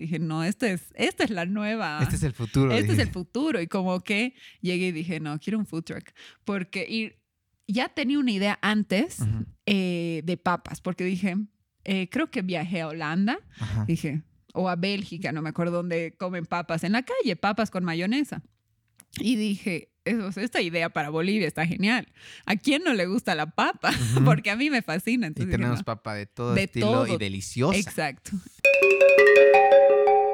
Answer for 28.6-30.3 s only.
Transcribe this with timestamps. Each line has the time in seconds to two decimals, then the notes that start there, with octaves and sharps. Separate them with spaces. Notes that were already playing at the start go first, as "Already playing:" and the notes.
28.65 C#5 D#7
28.74 E7
28.82 G4 D#7
28.91 E7
29.01 C#5 E7
29.09 D#7
29.18 G#4 B6
29.27 A#6
29.36 C#5 D#7
29.54 G5 D#7
29.72 C#5
29.90 G#4
30.07 G5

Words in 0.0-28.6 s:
dije, "No, esta es esta es la nueva Este es el futuro. este es el futuro. Y como que llegué y dije, no, quiero un food truck. Porque y ya tenía una idea antes eh, de papas, porque dije, eh, creo que viajé a Holanda, Ajá. dije, o a Bélgica, no me acuerdo dónde comen papas en la calle, papas con mayonesa. Y dije, eso, esta idea para Bolivia está genial. ¿A quién no le gusta la papa? Porque a mí me fascina. Y Entonces dije, tenemos no. papa de todo De estilo y todo. deliciosa. Exacto.